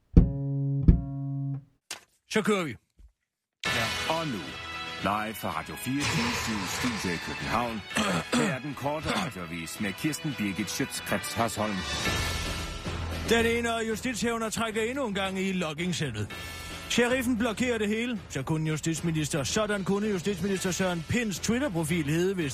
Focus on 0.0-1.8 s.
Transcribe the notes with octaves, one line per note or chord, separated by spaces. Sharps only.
C#3
C#3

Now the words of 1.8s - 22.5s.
Så kører vi. Og nu, live fra Radio 24 Studio i København. Her er den korte radiovis med Kirsten Birgit Schøtzgrads Hasholm. Den ene justitshævner trækker endnu en gang i loggingsættet. Sheriffen blokerer det hele, så kunne justitsminister, sådan kunne justitsminister Søren Pins Twitter-profil hedde, hvis